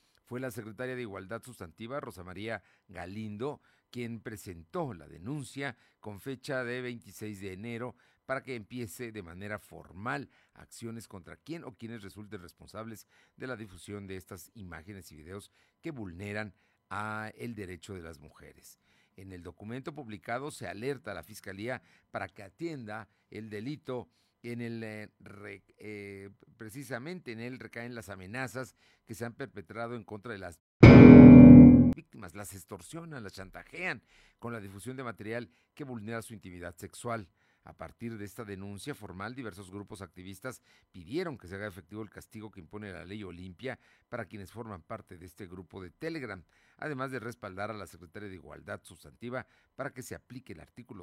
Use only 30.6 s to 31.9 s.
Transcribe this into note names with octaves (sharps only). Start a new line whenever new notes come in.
E1 E2 A#2 C#3